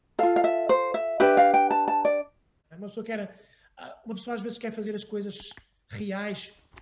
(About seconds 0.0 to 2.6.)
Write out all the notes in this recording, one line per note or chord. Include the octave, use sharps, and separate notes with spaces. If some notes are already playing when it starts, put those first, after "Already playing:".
F4 A4 F5
F5
E5
C5
E5
D4 G4 B4 E5
F5
G5
A5
A5
D5